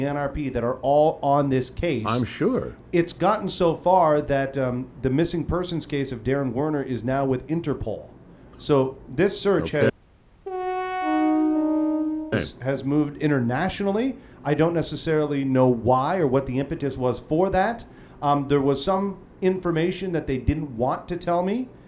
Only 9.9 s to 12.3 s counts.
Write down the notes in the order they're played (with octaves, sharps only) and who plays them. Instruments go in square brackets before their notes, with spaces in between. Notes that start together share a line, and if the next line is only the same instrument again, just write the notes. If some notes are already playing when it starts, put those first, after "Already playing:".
[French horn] F#4
[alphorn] D#4
[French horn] D4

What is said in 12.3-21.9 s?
has has moved internationally. I don't necessarily know why or what the impetus was for that. Um, there was some information that they didn't want to tell me,